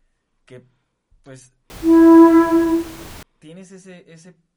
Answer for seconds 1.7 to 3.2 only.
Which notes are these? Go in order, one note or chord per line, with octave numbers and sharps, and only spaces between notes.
E4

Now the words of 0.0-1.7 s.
que pues